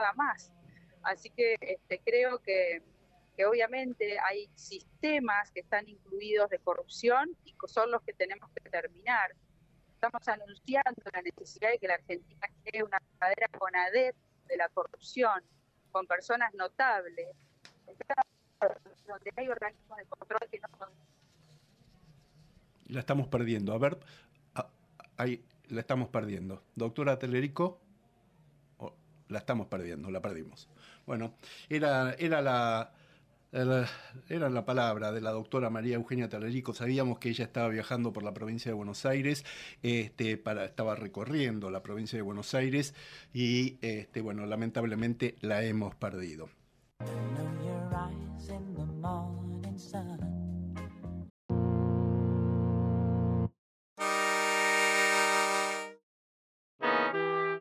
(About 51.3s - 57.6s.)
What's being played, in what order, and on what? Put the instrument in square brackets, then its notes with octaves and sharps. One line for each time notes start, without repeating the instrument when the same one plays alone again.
[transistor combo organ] F2 A#2
[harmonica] G3 D#4 A#4
[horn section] C#3 E3 A#3 B3 C#4 D#4
E3 G4